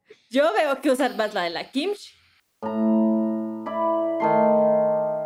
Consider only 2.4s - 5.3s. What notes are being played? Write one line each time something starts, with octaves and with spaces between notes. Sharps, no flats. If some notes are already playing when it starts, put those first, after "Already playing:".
A2 A#5
E4 D5 B5
D#3 A3 C6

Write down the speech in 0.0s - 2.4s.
Yo veo que usan más la de la Kimchi.